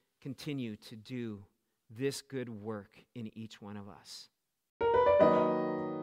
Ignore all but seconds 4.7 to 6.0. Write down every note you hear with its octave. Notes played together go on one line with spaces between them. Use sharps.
A#4
B4
D5
D#3 F#3 A#3 B4 D#5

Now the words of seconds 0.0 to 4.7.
continue to do this good work in each one of us?